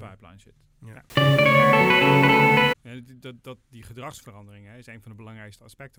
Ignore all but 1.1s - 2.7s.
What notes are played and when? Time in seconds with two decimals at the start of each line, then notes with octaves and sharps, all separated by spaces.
1.17 C#3 D5
1.38 D2 D5
1.46 C#5
1.59 B3
1.73 A4
1.80 F#3
1.90 B4
2.01 C#3 A4
2.22 D2 B4
2.29 A4
2.43 B3
2.57 B4